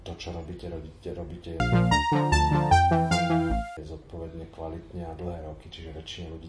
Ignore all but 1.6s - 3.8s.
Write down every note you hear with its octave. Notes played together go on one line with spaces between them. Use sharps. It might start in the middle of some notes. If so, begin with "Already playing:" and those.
Already playing: A#1 A#2 F3 F5
A#2 F3
D2 A#5
D3 F3
D2 A5
D3 F3
F2 G5
E3
F2 F5
E3
A1